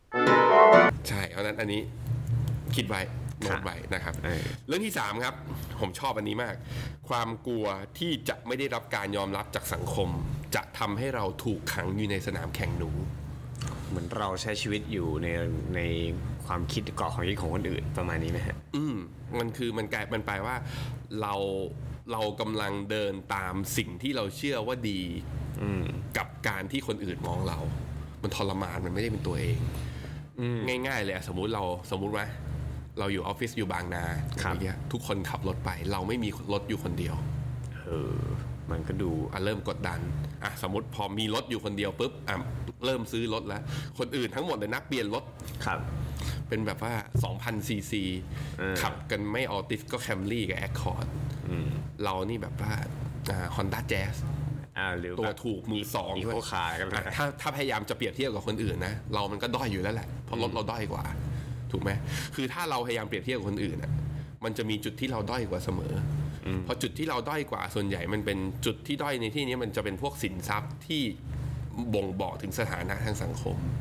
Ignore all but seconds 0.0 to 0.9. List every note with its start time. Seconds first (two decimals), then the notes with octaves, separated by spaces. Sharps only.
0.13 B2 D4 A4
0.27 G#3 A#4 B4
0.48 G3 F#4 A4 E5 C6
0.72 F3 F#3 A3 B3 D5 F#5